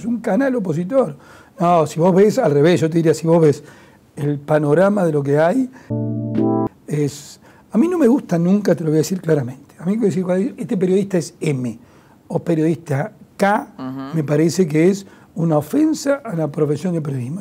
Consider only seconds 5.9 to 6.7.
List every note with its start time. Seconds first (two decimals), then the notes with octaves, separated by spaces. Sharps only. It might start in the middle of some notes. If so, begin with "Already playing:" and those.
Already playing: A#2 A3 D4
6.35 A3 C4 E4 G4